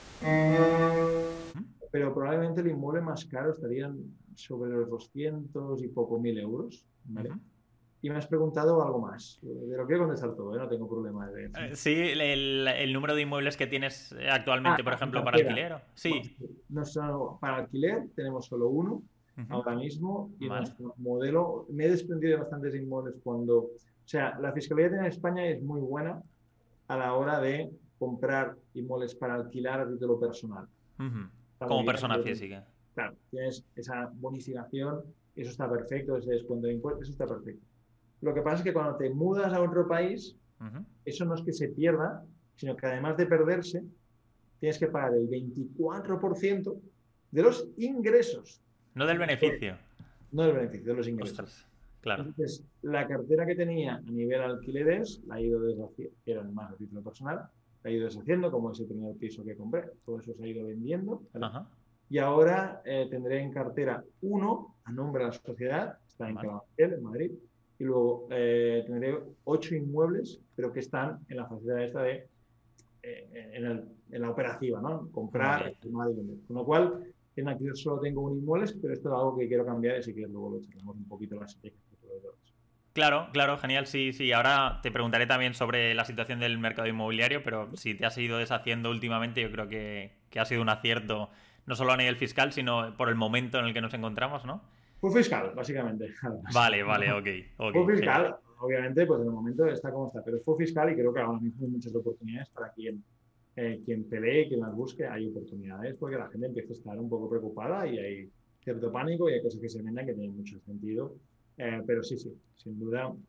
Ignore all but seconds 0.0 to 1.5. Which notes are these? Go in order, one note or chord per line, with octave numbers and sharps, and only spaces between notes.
D#3
E3